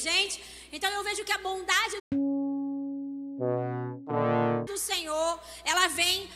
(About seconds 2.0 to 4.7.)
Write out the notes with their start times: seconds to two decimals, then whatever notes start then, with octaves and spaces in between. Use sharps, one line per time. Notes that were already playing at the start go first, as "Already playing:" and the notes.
2.12 C#4
3.39 B2
4.09 A#2 D3 D#3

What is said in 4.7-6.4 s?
do Senhor, ela vem